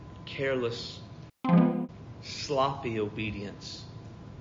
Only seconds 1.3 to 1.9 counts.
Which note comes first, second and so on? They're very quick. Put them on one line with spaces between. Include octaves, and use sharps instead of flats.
C4 F3 G#3 B3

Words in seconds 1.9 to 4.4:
sloppy obedience